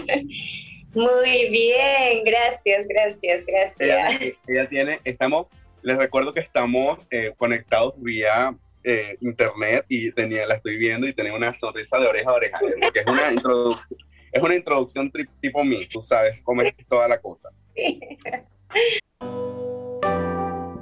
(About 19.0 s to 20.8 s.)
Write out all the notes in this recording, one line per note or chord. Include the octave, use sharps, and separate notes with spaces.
G2 B2 B3
F2 F#3 B3 D4 G4 D5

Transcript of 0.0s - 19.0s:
Muy bien, gracias, gracias, gracias. Ella, tiene, estamos, les recuerdo que estamos eh, conectados vía eh, internet y tenía, la estoy viendo y tenía una sonrisa de oreja a oreja, porque es una introducción, es una introducción tipo mí, tú sabes cómo es toda la cosa.